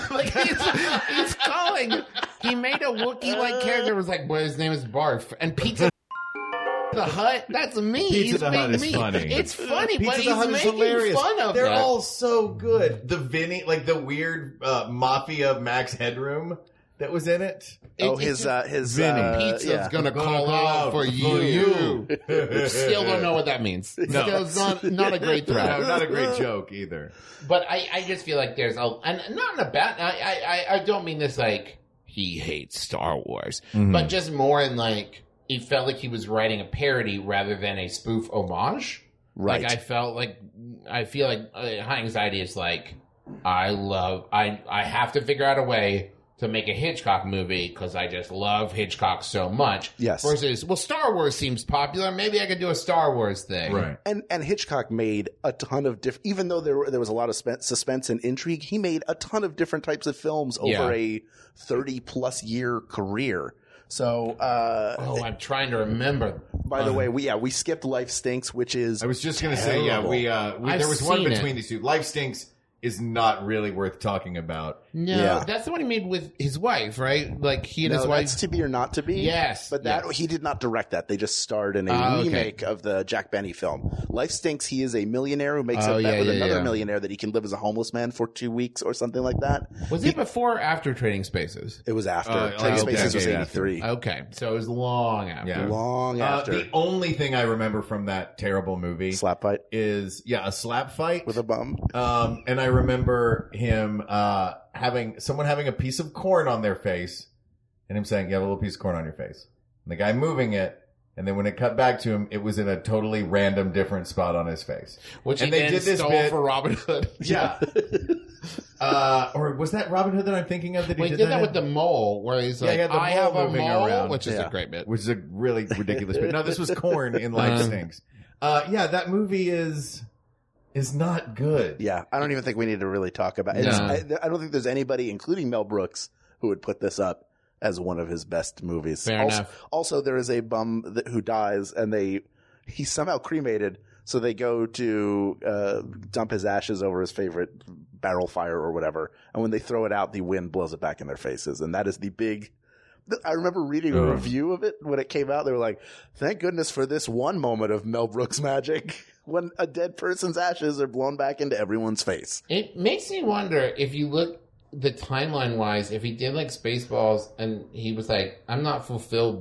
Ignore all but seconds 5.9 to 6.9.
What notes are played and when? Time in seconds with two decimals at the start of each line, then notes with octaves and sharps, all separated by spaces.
6.11 C6 F6
6.35 D4 G#4 D7
6.52 B4 F5 A#5 D6 A6 F#7
6.65 G#4 B4 C5 F#5 G5 C#6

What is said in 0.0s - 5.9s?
like he's, he's calling. He made a Wookiee like character was like, boy, his name is Barf, and Pizza